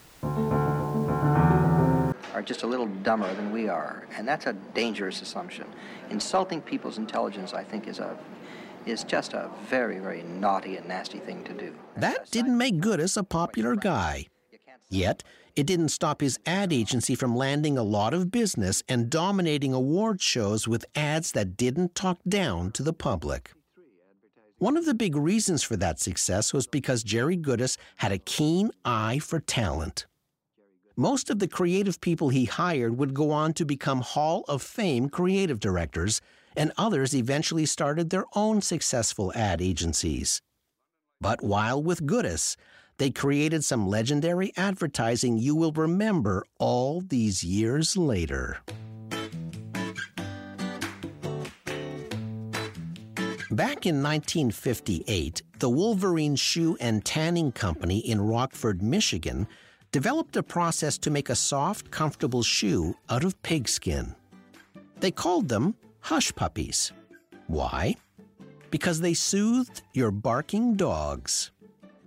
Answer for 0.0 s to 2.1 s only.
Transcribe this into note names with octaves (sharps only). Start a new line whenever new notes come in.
D2
A3
D2
D3
D2
A3
D2
D3
E2
F#3
E2
C3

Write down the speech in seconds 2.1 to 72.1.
are just a little dumber than we are, and that's a dangerous assumption. Insulting people's intelligence, I think, is a is just a very, very naughty and nasty thing to do. That didn't make Goodis a popular guy. Yet, it didn't stop his ad agency from landing a lot of business and dominating award shows with ads that didn't talk down to the public. One of the big reasons for that success was because Jerry Goodis had a keen eye for talent. Most of the creative people he hired would go on to become Hall of Fame creative directors, and others eventually started their own successful ad agencies. But while with Goodis, they created some legendary advertising you will remember all these years later. Back in 1958, the Wolverine Shoe and Tanning Company in Rockford, Michigan, developed a process to make a soft, comfortable shoe out of pigskin. They called them hush puppies. Why? Because they soothed your barking dogs.